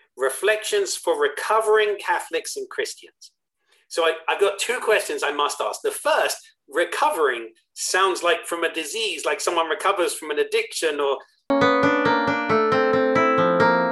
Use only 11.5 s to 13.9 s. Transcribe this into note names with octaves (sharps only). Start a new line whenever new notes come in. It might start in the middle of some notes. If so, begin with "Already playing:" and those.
Already playing: A#3 C#4
B3
D4
A#3
D4
A3
C4
C4
E4
F3
A#3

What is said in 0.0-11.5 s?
Reflections for Recovering Catholics and Christians." So I, have got two questions I must ask. The first recovering sounds like from a disease, like someone recovers from an addiction, or